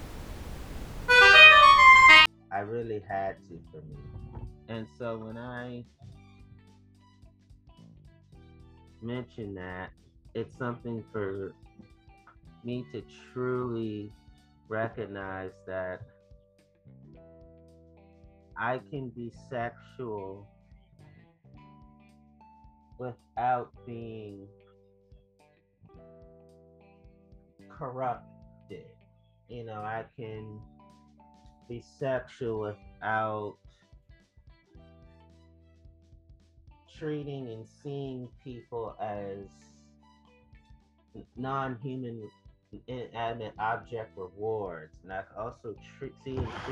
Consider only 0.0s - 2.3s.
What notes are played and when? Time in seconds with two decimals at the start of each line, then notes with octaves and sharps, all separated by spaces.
1.09 B4
1.21 G4
1.34 D#5
1.51 D5
1.62 C#6
1.78 C6
1.95 C6
2.08 D#4